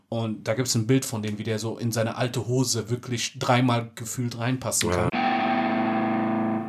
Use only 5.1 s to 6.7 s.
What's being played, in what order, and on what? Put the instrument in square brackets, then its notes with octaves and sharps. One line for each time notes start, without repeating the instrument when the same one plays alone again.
[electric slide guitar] A2 B3 G5